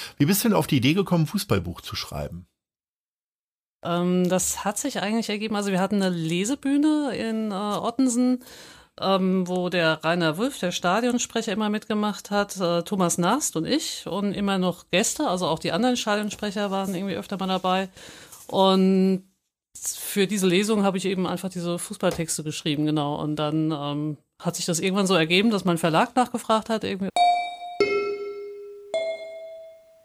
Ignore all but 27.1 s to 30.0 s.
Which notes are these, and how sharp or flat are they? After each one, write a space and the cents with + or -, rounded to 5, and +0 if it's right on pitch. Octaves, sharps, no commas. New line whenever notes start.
F5 +25
G#4 -35
E5 -20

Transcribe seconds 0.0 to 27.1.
Wie bist du denn auf die Idee gekommen, Fußballbuch zu schreiben? Ähm, das hat sich eigentlich ergeben. Also wir hatten eine Lesebühne in äh, Ottensen ähm, wo der Rainer Wulff, der Stadionsprecher, immer mitgemacht hat, äh, Thomas Nast und ich und immer noch Gäste, also auch die anderen Stadionsprecher waren irgendwie öfter mal dabei. Und für diese Lesung habe ich eben einfach diese Fußballtexte geschrieben, genau. Und dann ähm, hat sich das irgendwann so ergeben, dass mein Verlag nachgefragt hat, irgendwie,